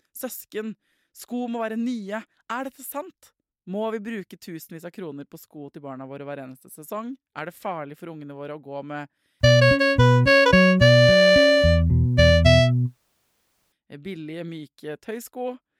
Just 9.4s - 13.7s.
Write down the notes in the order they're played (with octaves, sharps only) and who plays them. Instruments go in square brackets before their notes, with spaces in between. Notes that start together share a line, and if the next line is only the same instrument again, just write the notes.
[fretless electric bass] B2 [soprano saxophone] D5
[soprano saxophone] C#5
[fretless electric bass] C#4
[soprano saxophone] C#5
[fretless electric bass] B2 [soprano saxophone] B4
[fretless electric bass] C#4 [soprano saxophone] C#5
[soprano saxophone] B4
[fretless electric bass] F#3 [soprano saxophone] C#5
[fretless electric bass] B2 [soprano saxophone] D5
[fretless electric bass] F#3
C#4
E2
B2
[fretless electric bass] E2 [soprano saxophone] D5
[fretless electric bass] B2 [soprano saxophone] E5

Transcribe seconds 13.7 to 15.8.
billige, myke tøysko?